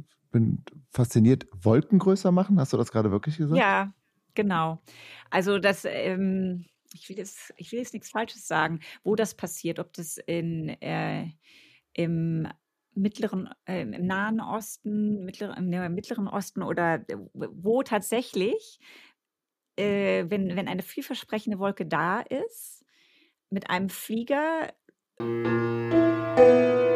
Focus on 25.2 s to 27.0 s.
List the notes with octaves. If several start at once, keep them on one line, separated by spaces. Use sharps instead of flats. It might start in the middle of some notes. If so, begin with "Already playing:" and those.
Already playing: A#2
A#2
E4
B3